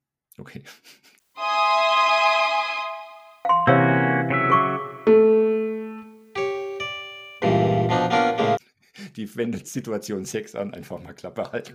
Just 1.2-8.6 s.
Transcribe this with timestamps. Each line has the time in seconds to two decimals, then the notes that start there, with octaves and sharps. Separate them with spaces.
1.40 E5 G#5 C6 D#6
3.45 F5 C6
3.67 C3 E3 A#3 C#4 F#4 C#5 F5 E6
4.30 C#3 F#3 E5
4.50 G#4 C#6 D6
5.07 A3
6.36 G4 C#5
6.80 D5
7.42 C#2 G2 A#2 E3
7.89 B2 F3 D4 D#4
8.10 A#3 B3 C#4 D4 F4 A#4
8.38 A2 C#3 G#3 A#3